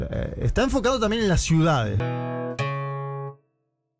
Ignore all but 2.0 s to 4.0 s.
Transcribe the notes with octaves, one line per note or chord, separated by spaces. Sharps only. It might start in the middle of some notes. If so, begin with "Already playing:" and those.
Already playing: B2 E3
C#3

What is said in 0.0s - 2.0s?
eh, está enfocado también en las ciudades.